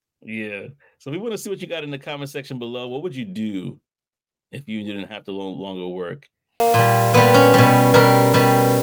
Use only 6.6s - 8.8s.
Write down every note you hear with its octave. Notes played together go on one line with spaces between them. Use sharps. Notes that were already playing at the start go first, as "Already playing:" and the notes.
Already playing: A#3
A#2 G3
A#2 G3 B3
C#4
B2 G3
B2 G3 A#4
B2 G3